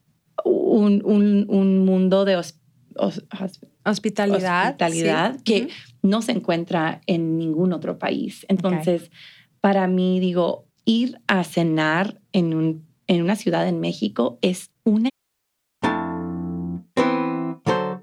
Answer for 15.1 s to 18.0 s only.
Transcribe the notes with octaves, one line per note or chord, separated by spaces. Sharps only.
F2 A3 D4 E4 A5
E3 B3 C4
D3 F#3 A4 C5